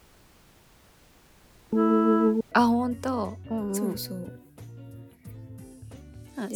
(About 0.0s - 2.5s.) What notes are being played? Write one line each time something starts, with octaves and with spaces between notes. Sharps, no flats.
A3 E4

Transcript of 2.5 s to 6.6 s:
あ本当？うんうん。そうそう。あで。